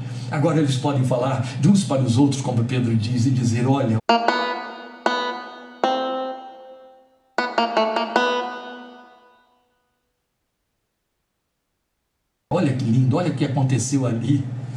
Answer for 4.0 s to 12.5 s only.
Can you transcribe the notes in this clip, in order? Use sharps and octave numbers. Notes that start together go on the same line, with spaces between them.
A#3
B3
B3
C4
B3
A#3
A3
A#3
B3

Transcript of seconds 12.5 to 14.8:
olha que lindo, olha o que aconteceu ali.